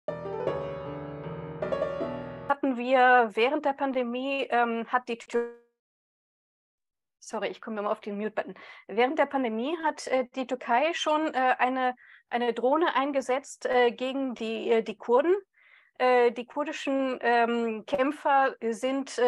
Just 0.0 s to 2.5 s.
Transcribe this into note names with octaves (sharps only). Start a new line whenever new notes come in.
E1 D5
G4
A4
B4
D2 C#5
D3
E1
B1 D5
C#5
D5
B2 E5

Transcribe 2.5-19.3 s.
hatten wir während der Pandemie, ähm, hat die Sorry, ich komme immer auf den Mute-Button. Während der Pandemie hat äh, die Türkei schon eine, eine Drohne eingesetzt gegen die, die Kurden. die kurdischen ähm, Kämpfer sind